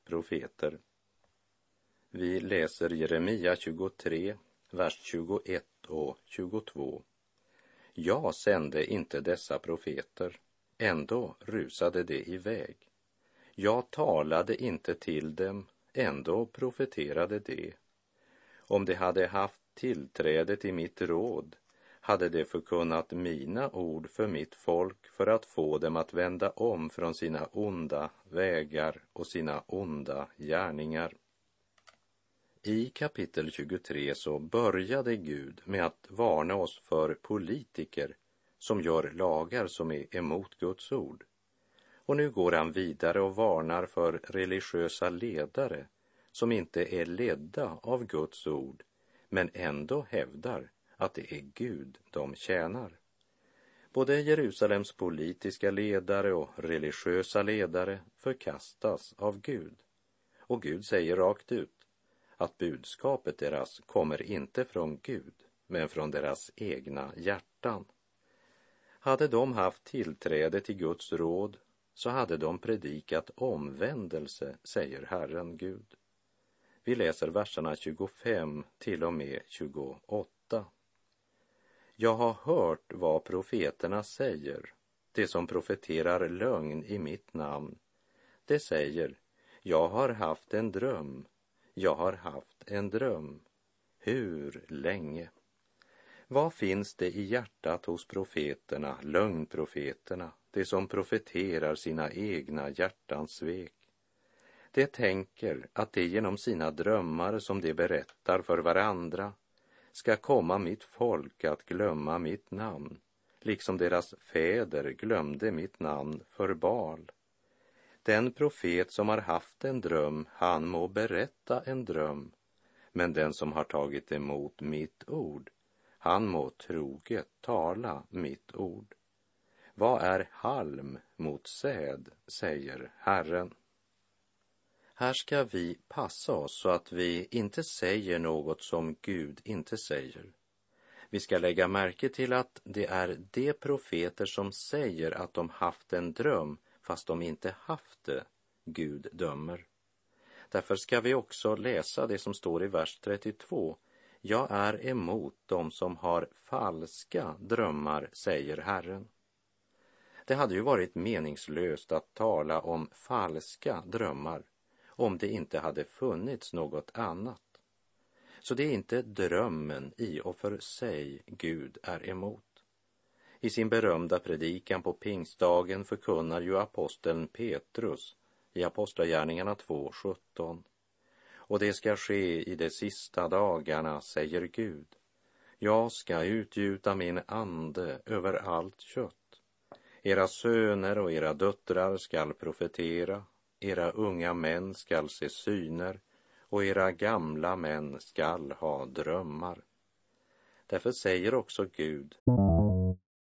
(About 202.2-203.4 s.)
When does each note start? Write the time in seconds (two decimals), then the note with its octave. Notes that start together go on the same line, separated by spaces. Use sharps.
202.27 B2
202.38 G2
202.48 E2
202.58 G#2
202.69 F#2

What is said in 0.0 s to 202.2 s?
profeter. Vi läser Jeremia 23, vers 21 och 22. Jag sände inte dessa profeter, ändå rusade de iväg. Jag talade inte till dem, ändå profeterade de. Om de hade haft tillträde till mitt råd hade de förkunnat mina ord för mitt folk för att få dem att vända om från sina onda vägar och sina onda gärningar. I kapitel 23 så började Gud med att varna oss för politiker som gör lagar som är emot Guds ord. Och nu går han vidare och varnar för religiösa ledare som inte är ledda av Guds ord men ändå hävdar att det är Gud de tjänar. Både Jerusalems politiska ledare och religiösa ledare förkastas av Gud. Och Gud säger rakt ut att budskapet deras kommer inte från Gud, men från deras egna hjärtan. Hade de haft tillträde till Guds råd så hade de predikat omvändelse, säger Herren Gud. Vi läser verserna 25 till och med 28. Jag har hört vad profeterna säger, det som profeterar lögn i mitt namn. Det säger, jag har haft en dröm, jag har haft en dröm. Hur länge? Vad finns det i hjärtat hos profeterna, lögnprofeterna, de som profeterar sina egna hjärtans svek? De tänker att de genom sina drömmar som de berättar för varandra ska komma mitt folk att glömma mitt namn, liksom deras fäder glömde mitt namn för Bal. Den profet som har haft en dröm, han må berätta en dröm, men den som har tagit emot mitt ord, han må troget tala mitt ord. Vad är halm mot säd, säger Herren. Här ska vi passa oss så att vi inte säger något som Gud inte säger. Vi ska lägga märke till att det är de profeter som säger att de haft en dröm fast de inte haft det, Gud dömer. Därför ska vi också läsa det som står i vers 32. Jag är emot dem som har falska drömmar, säger Herren. Det hade ju varit meningslöst att tala om falska drömmar om det inte hade funnits något annat. Så det är inte drömmen i och för sig Gud är emot. I sin berömda predikan på pingstdagen förkunnar ju aposteln Petrus i Apostlagärningarna 2.17. Och det ska ske i de sista dagarna, säger Gud. Jag ska utgjuta min ande över allt kött. Era söner och era döttrar skall profetera, era unga män skall se syner och era gamla män skall ha drömmar. Därför säger också Gud